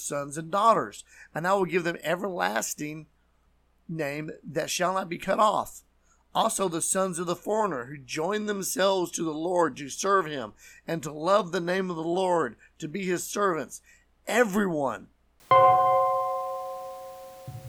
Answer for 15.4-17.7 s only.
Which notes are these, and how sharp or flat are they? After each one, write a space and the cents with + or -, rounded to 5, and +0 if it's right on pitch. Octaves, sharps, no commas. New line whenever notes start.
C5 +30 F#5 +0 C6 +0